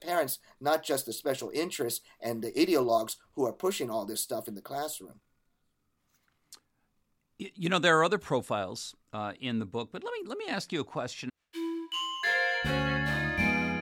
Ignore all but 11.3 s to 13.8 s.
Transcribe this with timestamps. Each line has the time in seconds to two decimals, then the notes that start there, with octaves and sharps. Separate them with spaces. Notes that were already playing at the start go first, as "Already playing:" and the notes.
11.54 E4
11.92 C6 F7 F#7
12.23 A#4 C5 F5 G#6 A6 C7
12.64 D2 C#4 F#4 C5
13.05 D#4 F4 D5
13.38 F2 G#3 B3 G#5 D7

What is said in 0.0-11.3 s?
parents, not just the special interests and the ideologues who are pushing all this stuff in the classroom. You know, there are other profiles uh, in the book, but let me let me ask you a question